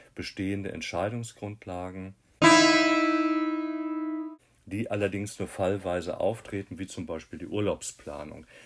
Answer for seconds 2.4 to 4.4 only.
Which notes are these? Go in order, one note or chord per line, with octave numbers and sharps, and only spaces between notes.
D#4 E4